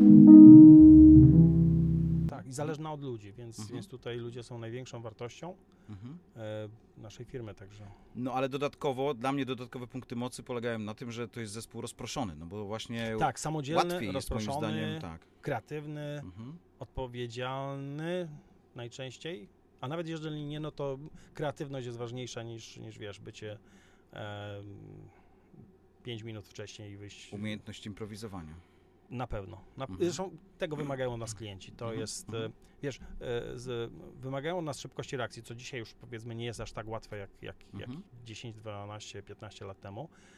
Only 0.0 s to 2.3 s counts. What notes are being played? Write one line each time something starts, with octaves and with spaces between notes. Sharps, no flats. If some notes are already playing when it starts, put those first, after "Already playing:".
Already playing: G#3 B3 D#4
D#3
D#4
C3
D#3
D2
D2
C3
E3